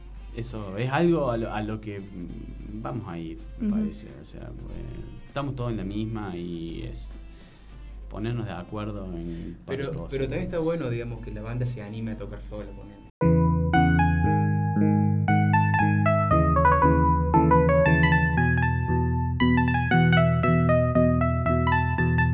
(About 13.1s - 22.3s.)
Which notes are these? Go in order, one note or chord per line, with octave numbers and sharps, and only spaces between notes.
E2 C#3 E3 B4
E2 C#3 E3 F#5
G#5
G#2 D#3
G#2
D#3
G#2 D#3 F#5
A5
A5
G#2 D#3 G#5
E5
D#2 C#3 E3 D#5
C#5
B4
C#5
D#2 C#3 E3 B4
D#2 C#3 E3 A4
B4
C#5
D#2 C#3 E3 A5
B5
A5
E2 B2 G#5
G#5
A5
E2 B2
E2 B2 B5
A5
A5
G#5
E2 B2 F#5
F#5
E5
E2 B2 E5
D#5
E2 B2 D#5
E5
E2 B2 E5
B5
A5
E2 B2 A5
A5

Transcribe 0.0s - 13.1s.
eso es algo a lo, a lo que vamos a ir, me parece. O sea, pues, estamos todos en la misma y es ponernos de acuerdo en Pero, cosas. pero también está bueno, digamos, que la banda se anime a tocar sola con él.